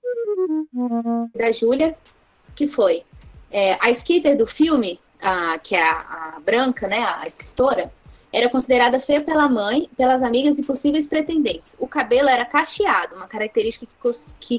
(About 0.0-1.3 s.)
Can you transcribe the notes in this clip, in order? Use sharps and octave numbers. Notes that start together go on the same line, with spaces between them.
B4
A#4
G#4
F#4
D#4
B3
A#3
A#3